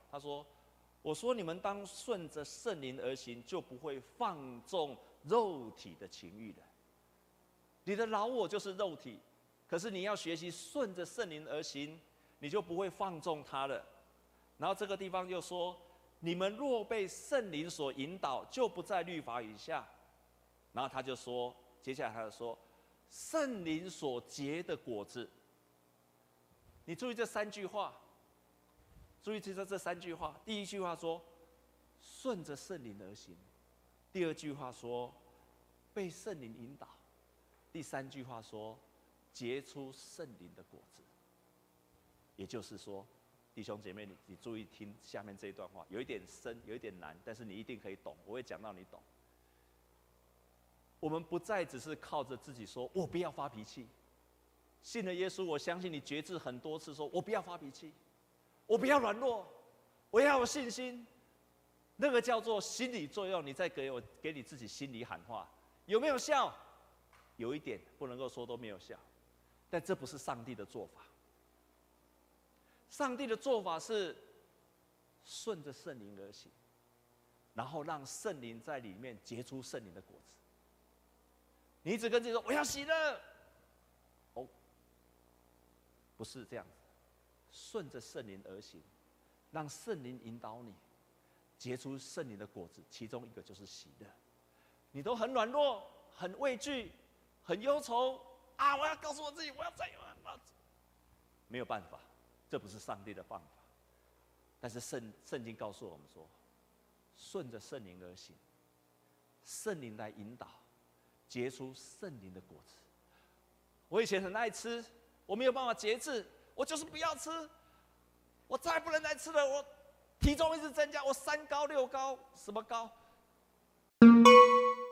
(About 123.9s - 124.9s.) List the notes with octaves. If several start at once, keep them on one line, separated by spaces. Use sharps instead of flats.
A#3
B4 C#6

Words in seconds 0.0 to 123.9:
他说：“我说你们当顺着圣灵而行，就不会放纵肉体的情欲了。你的老我就是肉体。”可是你要学习顺着圣灵而行，你就不会放纵他了。然后这个地方又说：你们若被圣灵所引导，就不在律法以下。然后他就说，接下来他就说：圣灵所结的果子。你注意这三句话：注意听这这三句话。第一句话说，顺着圣灵而行；第二句话说，被圣灵引导；第三句话说，结出圣灵的果子。也就是说，弟兄姐妹，你你注意听下面这一段话，有一点深，有一点难，但是你一定可以懂。我会讲到你懂。我们不再只是靠着自己说，我不要发脾气。信了耶稣，我相信你决志很多次说，我不要发脾气，我不要软弱，我要有信心。那个叫做心理作用，你再给我给你自己心里喊话，有没有效？有一点，不能够说都没有效，但这不是上帝的做法。上帝的做法是顺着圣灵而行，然后让圣灵在里面结出圣灵的果子。你一直跟自己说，我要喜乐，哦，不是这样子，顺着圣灵而行，让圣灵引导你结出圣灵的果子，其中一个就是喜乐。你都很软弱、很畏惧、很忧愁啊！我要告诉我自己，我要再有，没有办法。这不是上帝的办法，但是圣圣经告诉我们说，顺着圣灵而行，圣灵来引导，结出圣灵的果子。我以前很爱吃，我没有办法节制，我就是不要吃，我再不能再吃了，我体重一直增加，我三高六高，什么高？